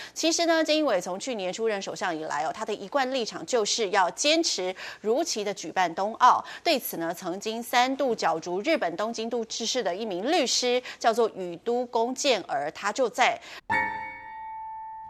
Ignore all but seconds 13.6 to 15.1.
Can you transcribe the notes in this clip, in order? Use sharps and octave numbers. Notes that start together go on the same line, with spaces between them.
A5 A#5 A6 A#6 C#7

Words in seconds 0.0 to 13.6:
其实呢，菅义伟从去年出任首相以来哦，他的一贯立场就是要坚持如期的举办冬奥。对此呢，曾经三度角逐日本东京都知事的一名律师叫做宇都宫健儿，他就在